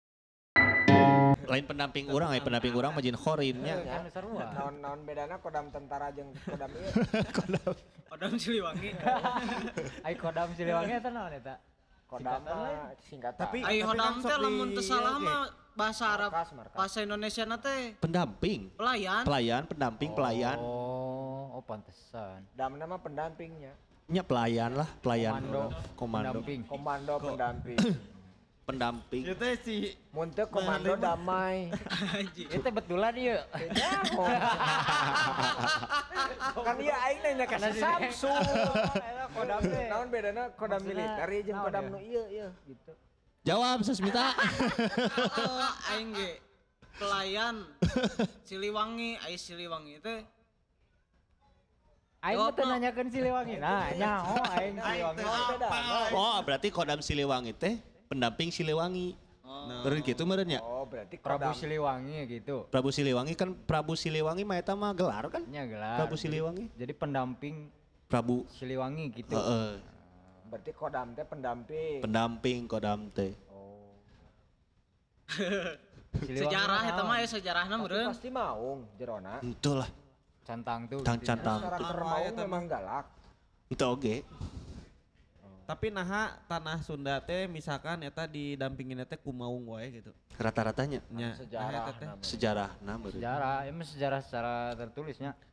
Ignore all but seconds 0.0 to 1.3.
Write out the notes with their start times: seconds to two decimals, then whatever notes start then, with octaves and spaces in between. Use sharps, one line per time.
0.56 B6
0.88 C#3